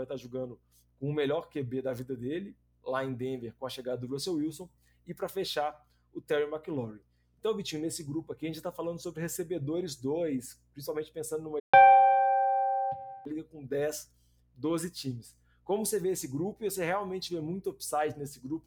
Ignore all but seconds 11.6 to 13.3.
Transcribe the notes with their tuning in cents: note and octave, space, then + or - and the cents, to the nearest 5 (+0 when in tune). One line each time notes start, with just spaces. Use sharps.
C#5 -30 G5 +0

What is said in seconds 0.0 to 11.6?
estar jogando com o melhor QB da vida dele, lá em Denver, com a chegada do Russell Wilson, e para fechar, o Terry McLaurin. Então, Vitinho, nesse grupo aqui a gente está falando sobre recebedores 2, principalmente pensando numa